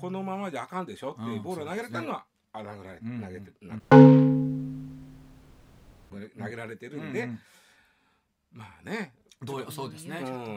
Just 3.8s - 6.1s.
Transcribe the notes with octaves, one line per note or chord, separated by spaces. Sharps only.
D3 C4 A4 G#5